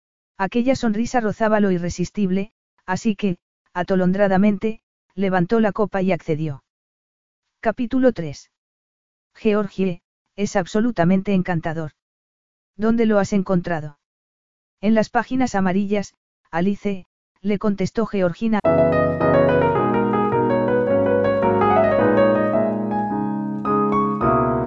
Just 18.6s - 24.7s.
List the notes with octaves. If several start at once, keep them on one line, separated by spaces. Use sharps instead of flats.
F#2 C#3 E3 B3 E5
E5
D#5
F#2 C#3 E3 B3 D#5
C#5
B4
A#4
B2 G#3 D#4 G#4
A#4
G#4
B2 G#3 D#4 A#4
C#5
B4
G#2 F#3 A#3 C#4 C#5
B4
C#5
G#2 F#3 A#3 C#4 A#4
G#4
F#5
E5
D#5
C#5
A#2 G#3 D#4 B4
C#5
D#5
A#2 G#3 D#4 E5
G#5
C#3 G#3 D#4
C#3 G#3 D#4 D#6
C#6
C#2 B2 A#3 E4 D#6